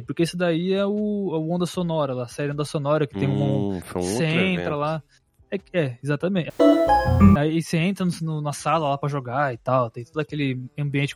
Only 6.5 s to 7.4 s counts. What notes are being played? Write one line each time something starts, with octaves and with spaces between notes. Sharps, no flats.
D4 E4 B4 C#5 E5
E5
A#1 C5 G#5
B1 F2 B2
G#1 F#2 E3 G3 G#3 D6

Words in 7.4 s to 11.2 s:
Aí você entra no, na sala lá para jogar e tal, tem todo aquele ambiente